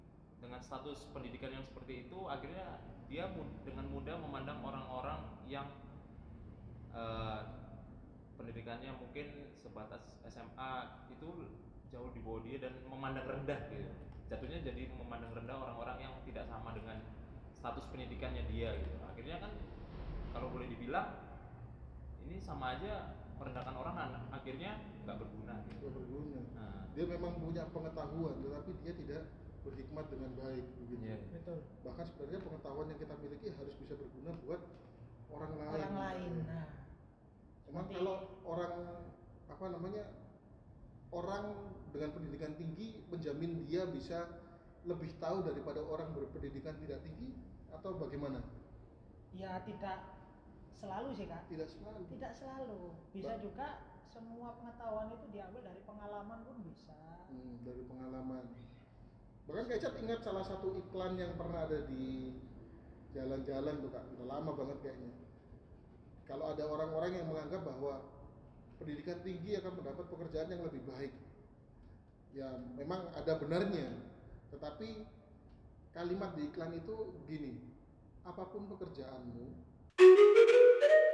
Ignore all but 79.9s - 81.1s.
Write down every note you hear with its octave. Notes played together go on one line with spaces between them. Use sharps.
F#4
G#4
A#4
A#4
B4
D5
D#5